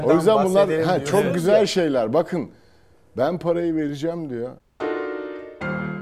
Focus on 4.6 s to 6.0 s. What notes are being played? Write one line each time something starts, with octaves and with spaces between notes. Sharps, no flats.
D4 D#4 F4 F#4 A4 A#4
D#1 D#2 C5 F6 C7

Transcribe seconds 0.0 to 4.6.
O yüzden bunlar ha, çok güzel şeyler. Bakın ben parayı vereceğim diyor.